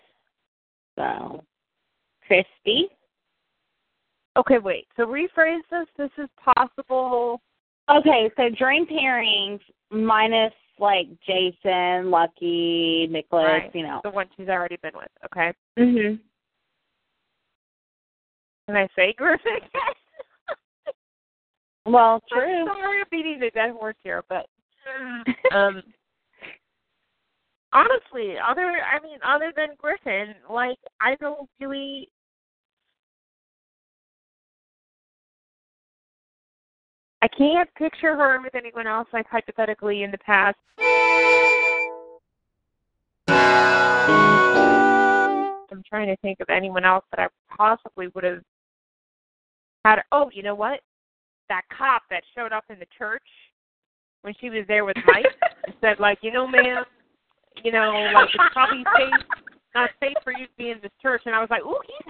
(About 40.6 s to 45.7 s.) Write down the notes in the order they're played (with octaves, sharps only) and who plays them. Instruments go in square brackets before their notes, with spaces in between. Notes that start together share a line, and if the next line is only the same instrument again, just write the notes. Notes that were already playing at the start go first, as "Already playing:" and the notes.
[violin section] E4 A4 B4 [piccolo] D7
[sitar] F#2 B2 [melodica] B4
[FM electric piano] D#3 G#3 [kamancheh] C#6
[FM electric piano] A#3 D4 F4 [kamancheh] G4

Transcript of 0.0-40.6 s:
So, Christy. Okay, wait. So rephrase this. This is possible. Okay, so dream pairings minus like Jason, Lucky, Nikolas, Right. you know. The one she's already been with. Okay. Mhm. Can I say Griffin? Well, I'm true. sorry I'm beating the dead horse here, but um honestly, other I mean, other than Griffin, like I don't really I can't picture her with anyone else like hypothetically in the past.